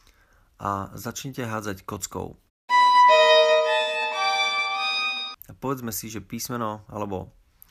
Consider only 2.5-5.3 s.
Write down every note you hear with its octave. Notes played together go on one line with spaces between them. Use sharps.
B5
A#4 D#5
A5
G5 D6
D#6